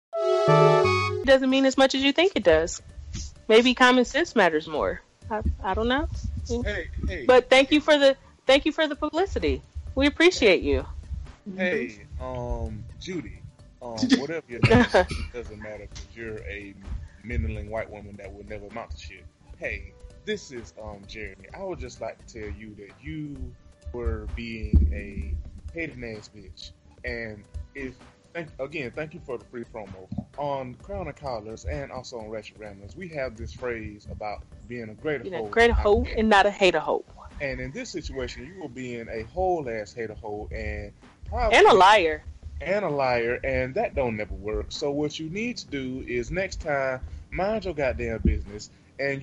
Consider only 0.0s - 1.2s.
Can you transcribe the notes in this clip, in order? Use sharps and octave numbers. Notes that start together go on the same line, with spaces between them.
F#4 G#4 E5
D#3 A4 D5
G2 C#6 D#6